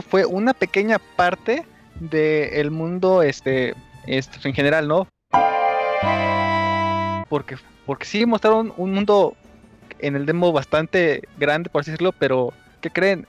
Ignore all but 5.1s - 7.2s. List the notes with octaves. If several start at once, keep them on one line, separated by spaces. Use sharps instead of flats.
A4 C5 D5 D#5 F5 G5 B5
G2 E4 B5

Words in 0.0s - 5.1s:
fue una pequeña parte del mundo este, este, en general, ¿no?